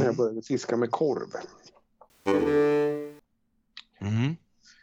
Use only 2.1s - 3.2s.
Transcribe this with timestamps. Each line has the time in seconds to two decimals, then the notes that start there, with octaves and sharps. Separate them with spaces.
2.27 G2
2.33 D3
2.39 E2
2.45 D3